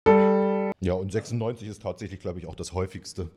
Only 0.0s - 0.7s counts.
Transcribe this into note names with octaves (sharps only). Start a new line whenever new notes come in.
G3 A4